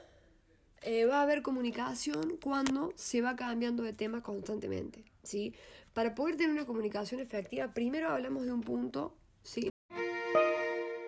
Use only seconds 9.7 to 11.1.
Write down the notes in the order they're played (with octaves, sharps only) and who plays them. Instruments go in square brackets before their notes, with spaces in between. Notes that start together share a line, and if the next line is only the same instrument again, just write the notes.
[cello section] F4 A#4
[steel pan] D#5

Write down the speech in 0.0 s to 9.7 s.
eh, va a haber comunicación cuando se va cambiando de tema constantemente. ¿sí? Para poder tener una comunicación efectiva, primero hablamos de un punto, ¿sí?